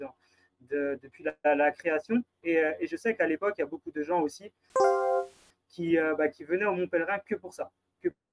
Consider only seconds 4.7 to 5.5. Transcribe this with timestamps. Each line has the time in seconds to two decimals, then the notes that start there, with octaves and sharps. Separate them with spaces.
4.76 C5
4.80 G4
4.84 F5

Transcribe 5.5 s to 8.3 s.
qui, bah, qui venaient au Mont Pèlerin que pour ça, que